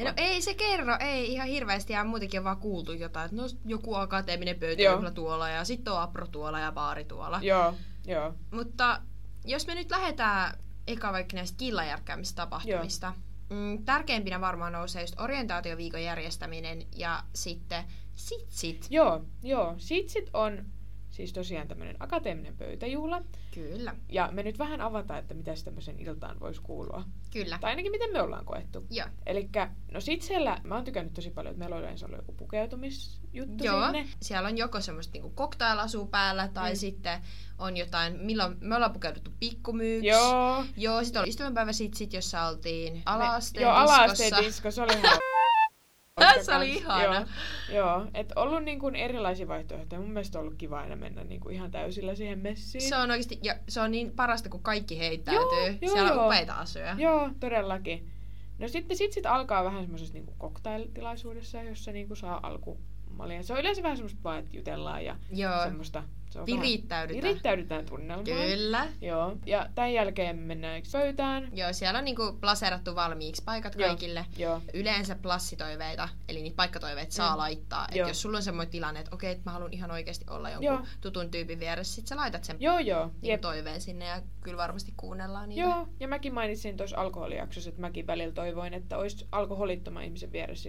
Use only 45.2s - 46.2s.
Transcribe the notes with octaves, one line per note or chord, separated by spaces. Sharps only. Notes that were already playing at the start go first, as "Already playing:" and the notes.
Already playing: C5
A5
A#5
A5